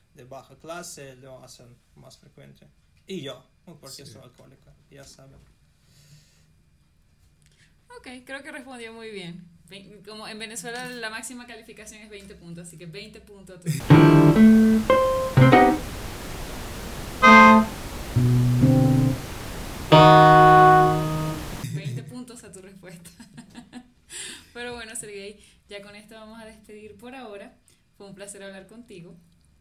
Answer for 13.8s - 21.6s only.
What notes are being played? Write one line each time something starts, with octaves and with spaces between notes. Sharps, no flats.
D3 D#3 F3 G3 E4
A3
C5
C3 C4
B3 C4 D#4 G4 D#5 F#5
A3 C5 D#6
B2
D3 C4
D#3 F#4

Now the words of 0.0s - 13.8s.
de baja clase lo hacen más frecuente. Y yo, porque Sí. soy alcohólico, ya saben. Ok, creo que respondió muy bien. Como en Venezuela la máxima calificación es 20 puntos, así que 20 puntos a tu,